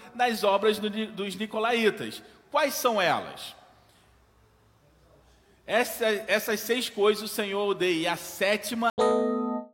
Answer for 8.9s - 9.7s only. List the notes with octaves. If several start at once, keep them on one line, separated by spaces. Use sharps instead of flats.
A3 B3 A4 D#5